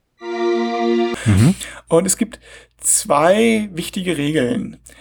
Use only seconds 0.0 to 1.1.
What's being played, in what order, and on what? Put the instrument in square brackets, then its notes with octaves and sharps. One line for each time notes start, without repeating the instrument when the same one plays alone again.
[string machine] A#3 F4 F5 A#5 D6 B6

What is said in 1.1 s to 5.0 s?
Mhm. Und es gibt zwei wichtige Regeln.